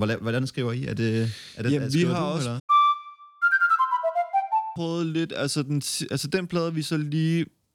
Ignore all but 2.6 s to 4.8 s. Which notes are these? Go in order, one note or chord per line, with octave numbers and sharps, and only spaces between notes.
D6
F6
G6
F6
E6
C6
B5
E5
F5
G5
A5